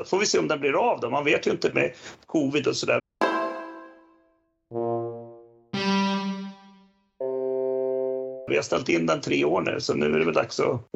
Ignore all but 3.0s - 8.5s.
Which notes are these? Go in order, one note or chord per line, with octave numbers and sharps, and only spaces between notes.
E4 C5
A#2
G3
C3